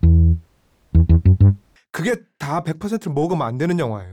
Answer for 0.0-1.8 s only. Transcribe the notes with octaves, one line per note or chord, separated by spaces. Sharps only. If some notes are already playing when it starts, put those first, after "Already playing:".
E2
E2
E2
F#2
G2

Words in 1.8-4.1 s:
그게 다 100%를 먹으면 안 되는 영화예요.